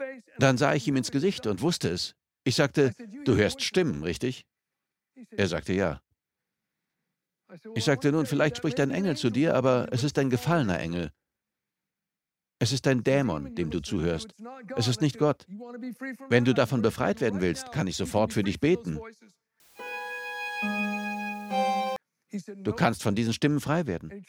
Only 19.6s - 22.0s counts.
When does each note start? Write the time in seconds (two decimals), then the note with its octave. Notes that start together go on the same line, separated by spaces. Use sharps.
19.79 B4 G#5
20.62 G#3
21.50 G3 C5 G5